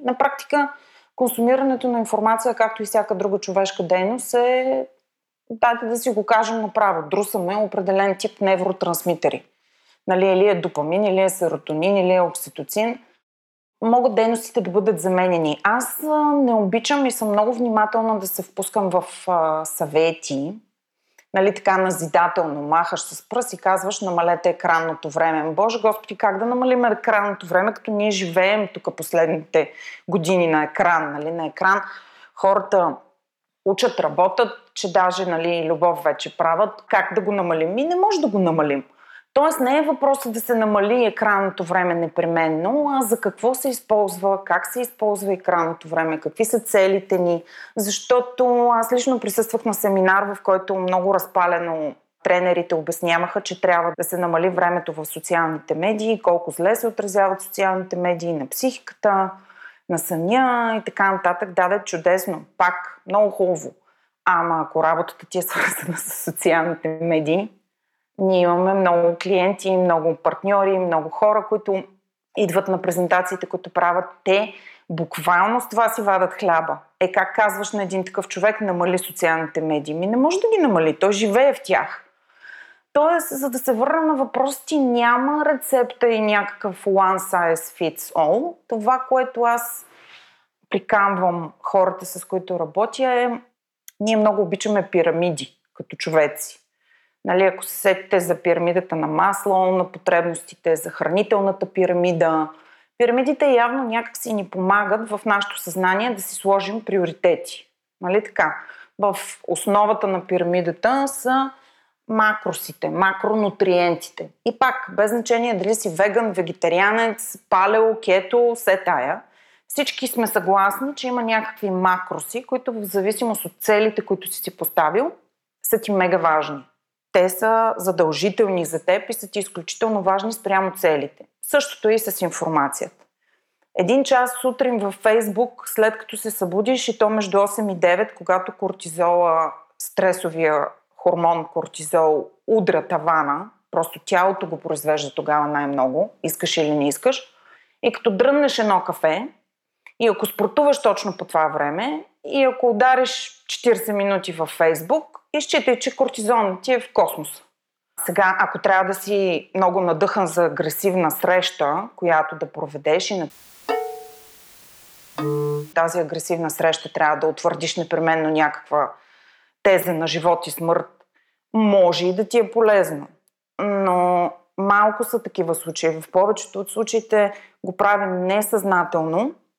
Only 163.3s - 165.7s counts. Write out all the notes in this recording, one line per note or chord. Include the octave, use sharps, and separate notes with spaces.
A4 A#4 F#5
D3 D#4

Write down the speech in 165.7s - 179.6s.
тази агресивна среща трябва да утвърдиш непременно някаква теза на живот и смърт, може и да ти е полезно но малко са такива случаи. В повечето от случаите го правим несъзнателно.